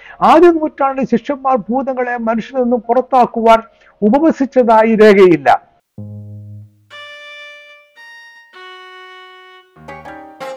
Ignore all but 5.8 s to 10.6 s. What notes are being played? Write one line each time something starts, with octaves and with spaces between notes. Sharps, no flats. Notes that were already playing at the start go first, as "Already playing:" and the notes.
G#2
D5
A#5
F#4
D#2
G4 G#4 C#5
G3 C#4 D#4 D5 G5
A#3 C4 G4 G#4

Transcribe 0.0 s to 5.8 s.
ആദ്യ നൂറ്റാണ്ടിൽ ശിഷ്യന്മാർ ഭൂതങ്ങളെ മനുഷ്യരിൽ നിന്നും പുറത്താക്കുവാൻ ഉപവസിച്ചതായി രേഖയില്ല.